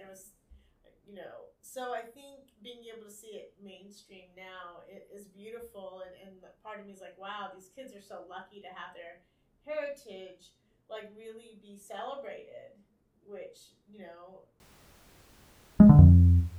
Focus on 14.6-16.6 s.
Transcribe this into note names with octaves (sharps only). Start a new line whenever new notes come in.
G#3
D3
F2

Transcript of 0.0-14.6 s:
There was, you know, so I think being able to see it mainstream now is beautiful. And, and part of me is like, wow, these kids are so lucky to have their heritage like really be celebrated, which, you know,